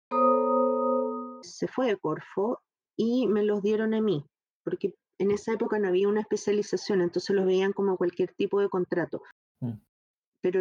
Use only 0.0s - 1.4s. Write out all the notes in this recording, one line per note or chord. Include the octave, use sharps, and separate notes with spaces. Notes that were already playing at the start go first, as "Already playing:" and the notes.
B3 A4 C5 C#5 A#5 D#6